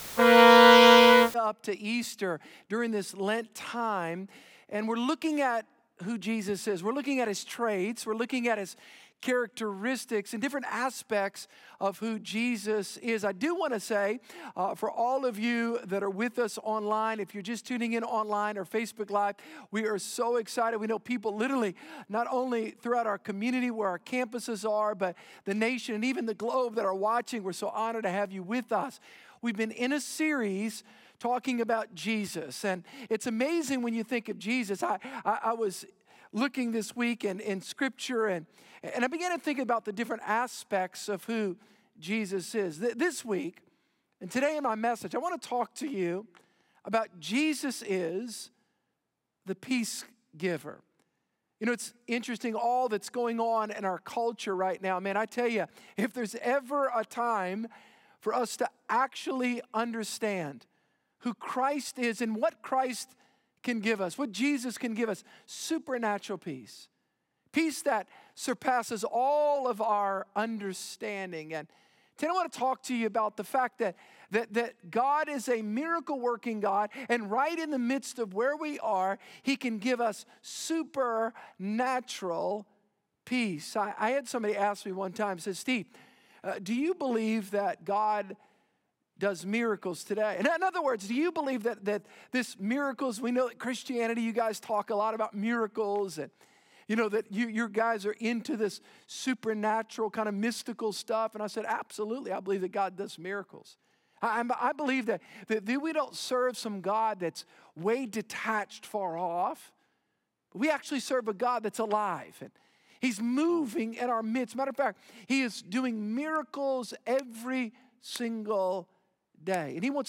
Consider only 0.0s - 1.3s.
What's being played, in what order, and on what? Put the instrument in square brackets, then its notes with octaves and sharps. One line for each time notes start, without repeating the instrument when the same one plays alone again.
[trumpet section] A#3 B4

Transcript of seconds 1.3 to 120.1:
up to Easter during this Lent time, and we're looking at who Jesus is. We're looking at his traits, we're looking at his characteristics and different aspects of who Jesus is. I do want to say uh, for all of you that are with us online, if you're just tuning in online or Facebook Live, we are so excited. We know people literally, not only throughout our community where our campuses are, but the nation and even the globe that are watching. We're so honored to have you with us. We've been in a series talking about Jesus. And it's amazing when you think of Jesus. I, I, I was looking this week in, in scripture and, and I began to think about the different aspects of who Jesus is. This week, and today in my message, I want to talk to you about Jesus is the peace giver. You know, it's interesting all that's going on in our culture right now. Man, I tell you, if there's ever a time for us to actually understand who Christ is and what Christ can give us, what Jesus can give us supernatural peace. Peace that surpasses all of our understanding. And today I want to talk to you about the fact that, that, that God is a miracle working God, and right in the midst of where we are, He can give us supernatural peace. I, I had somebody ask me one time, says, Steve, uh, do you believe that God does miracles today. And in other words, do you believe that, that this miracles, we know that Christianity, you guys talk a lot about miracles and you know that you, your guys are into this supernatural kind of mystical stuff. And I said, absolutely, I believe that God does miracles. I, I believe that, that we don't serve some God that's way detached, far off. We actually serve a God that's alive. And He's moving in our midst. Matter of fact, He is doing miracles every single day. And He wants